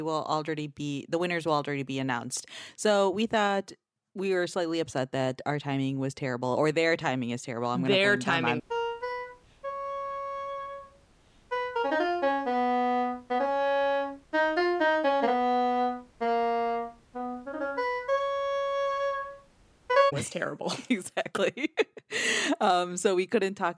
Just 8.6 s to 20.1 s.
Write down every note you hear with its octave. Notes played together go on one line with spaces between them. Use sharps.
A#4
B4
C#5
B4
A#4
C#4
D#4
F4
C#4
B3
B3
C#4
D#4
F4
D#4
C#4
A#3
B3
A#3
B3
C#4
D#4
C#4
B4
C#5
B4
C#5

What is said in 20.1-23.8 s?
was terrible. exactly. um, so we couldn't talk